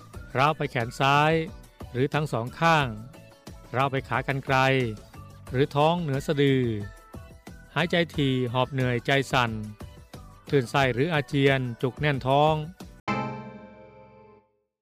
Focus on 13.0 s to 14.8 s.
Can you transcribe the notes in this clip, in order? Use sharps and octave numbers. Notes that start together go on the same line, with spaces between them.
C2 A2 G#3 A4 C5 D7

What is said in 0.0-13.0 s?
ร้าวไปแขนซ้ายหรือทั้งสองข้างร้าวไปขากันไกลหรือท้องเหนือสะดือหายใจทีหอบเหนื่อยใจสัน่นคลื่นไส้หรืออาเจียน จุกแน่นท้อง